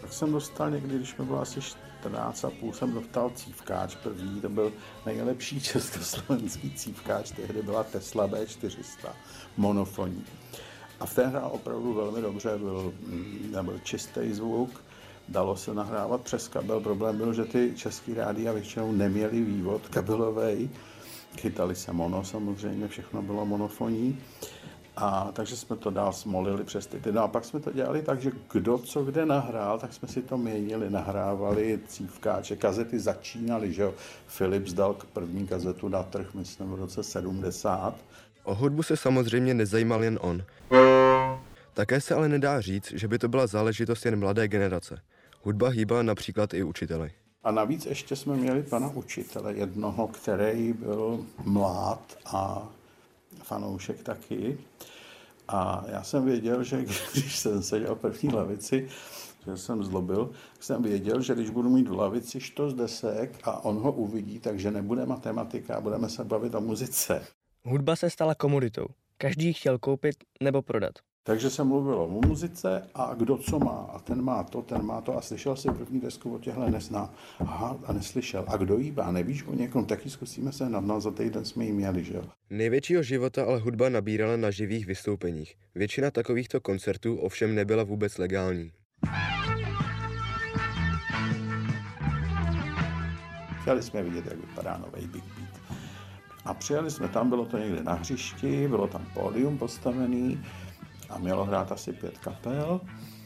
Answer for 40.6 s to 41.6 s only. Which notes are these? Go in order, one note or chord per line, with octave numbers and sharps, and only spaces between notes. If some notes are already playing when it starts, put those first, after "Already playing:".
C3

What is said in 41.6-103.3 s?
Také se ale nedá říct, že by to byla záležitost jen mladé generace. Hudba hýbala například i učiteli. A navíc ještě jsme měli pana učitele jednoho, který byl mlád a fanoušek taky. A já jsem věděl, že když jsem seděl v první lavici, že jsem zlobil, jsem věděl, že když budu mít v lavici štos desek a on ho uvidí, takže nebude matematika a budeme se bavit o muzice. Hudba se stala komoditou. Každý chtěl koupit nebo prodat. Takže se mluvilo o muzice a kdo co má. A ten má to, ten má to. A slyšel si první desku o těchhle nezná. Aha, a neslyšel. A kdo jí má? Nevíš o někom? Taky zkusíme se nad no, za týden jsme jí měli, že jo? Největšího života ale hudba nabírala na živých vystoupeních. Většina takovýchto koncertů ovšem nebyla vůbec legální. Chtěli jsme vidět, jak vypadá nový Big Beat. A přijeli jsme tam, bylo to někde na hřišti, bylo tam pódium postavený, a mělo hrát asi pět kapel